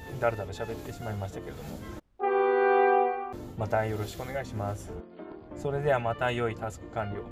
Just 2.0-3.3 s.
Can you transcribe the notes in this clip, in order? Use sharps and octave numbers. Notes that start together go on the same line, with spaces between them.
B3 F#4 G4